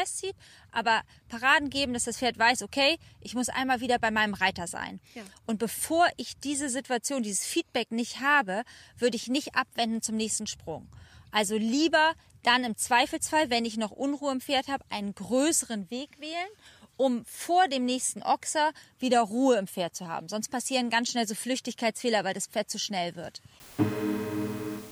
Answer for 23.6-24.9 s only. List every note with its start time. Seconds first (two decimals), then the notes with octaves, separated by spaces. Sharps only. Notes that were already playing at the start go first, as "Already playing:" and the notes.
23.79 B1 G#2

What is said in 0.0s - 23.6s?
festzieht, aber Paraden geben, dass das Pferd weiß, okay, ich muss einmal wieder bei meinem Reiter sein. Ja. Und bevor ich diese Situation, dieses Feedback nicht habe, würde ich nicht abwenden zum nächsten Sprung. Also lieber dann im Zweifelsfall, wenn ich noch Unruhe im Pferd habe, einen größeren Weg wählen, um vor dem nächsten Ochser wieder Ruhe im Pferd zu haben. Sonst passieren ganz schnell so Flüchtigkeitsfehler, weil das Pferd zu schnell wird.